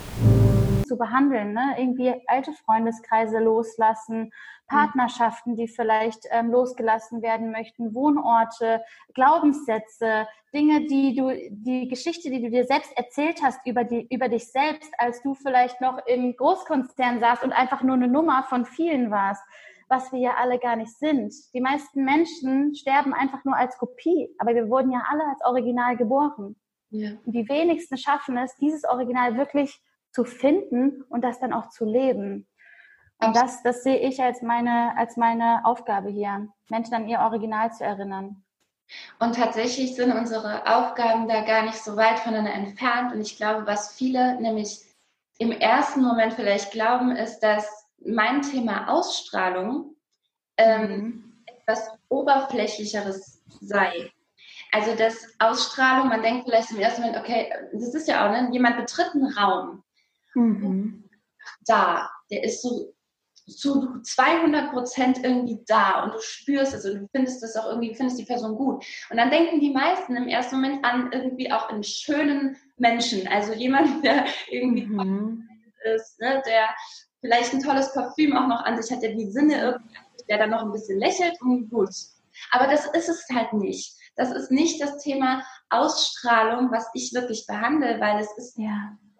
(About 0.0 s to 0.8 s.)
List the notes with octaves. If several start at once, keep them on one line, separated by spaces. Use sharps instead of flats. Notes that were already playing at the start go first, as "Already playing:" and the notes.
A1 G#2 C3 G3